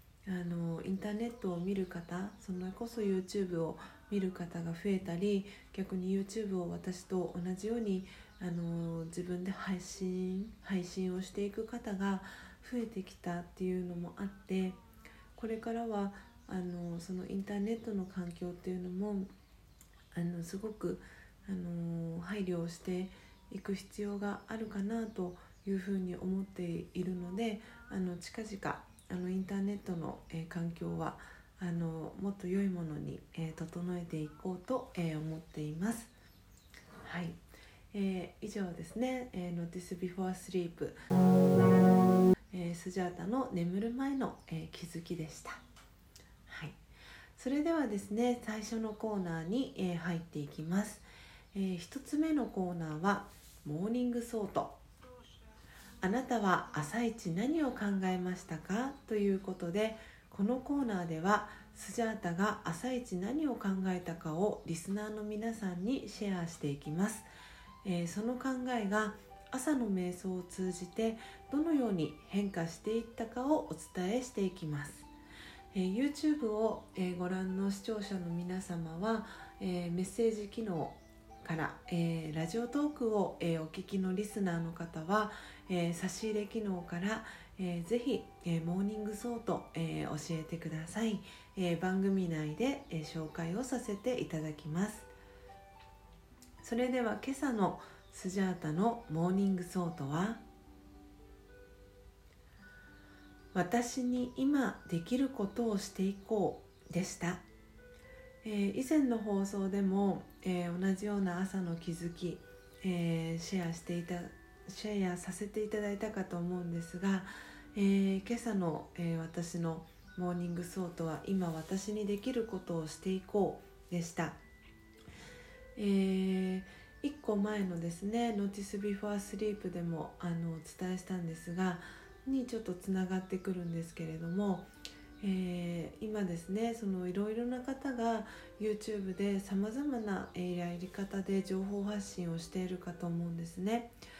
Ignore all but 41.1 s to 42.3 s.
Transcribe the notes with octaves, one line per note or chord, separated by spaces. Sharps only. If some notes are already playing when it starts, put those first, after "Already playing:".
Already playing: C#3 F#3 A#4
A#2 F#3 F#4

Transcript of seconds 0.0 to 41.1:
あのインターネットを見る方それこそ YouTube を 見る方が増えたり逆に YouTube を私と同じように あの自分で配信配信をしていく方が増えてきたっていうのもあってこれからはあのそのインターネットの環境っていうのもあのすごくあの配慮をしていく必要があるかなというふうに思っているのであの近々あのインターネットの、えー、環境はあのもっと良いものに、えー、整えていこうと、えー、思っています。はい えー、以上ですね「えー、Notice Before Sleep、